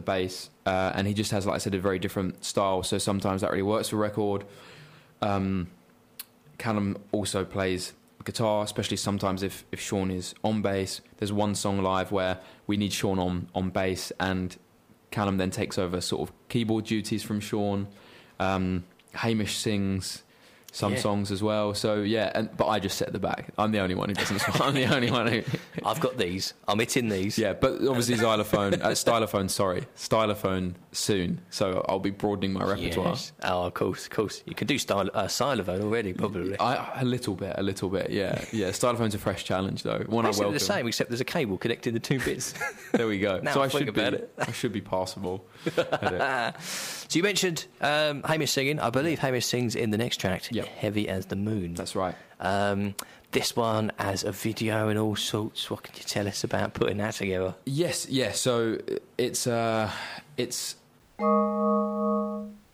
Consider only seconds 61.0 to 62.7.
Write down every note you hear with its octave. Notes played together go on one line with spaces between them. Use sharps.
G#3 A#4 D#5 C#6 D#6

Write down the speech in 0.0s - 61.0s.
bass, uh, and he just has, like I said, a very different style. So sometimes that really works for record. Um, Callum also plays guitar, especially sometimes if, if Sean is on bass. There's one song live where we need Sean on, on bass, and Callum then takes over sort of keyboard duties from Sean. Um, Hamish sings some Yeah. songs as well. So yeah, and, but I just at the back. I'm the only one who doesn't. I'm the only one who. I've got these. I'm hitting these. Yeah, but obviously xylophone, uh, stylophone. Sorry, stylophone soon. So I'll be broadening my repertoire. Yes. Oh, of course, of course. You can do style, uh, xylophone already, probably. I, a little bit, a little bit, yeah, yeah. Stylophone's a fresh challenge, though. One I welcome. the same, except there's a cable connecting the two bits. There we go. Now so I I think should be, about it. I should be passable. so you mentioned um, Hamish singing. I believe Hamish sings in the next track, Yep. "Heavy as the Moon." That's right. Um, this one as a video and all sorts. What can you tell us about putting that together? Yes, yeah. So it's uh, it's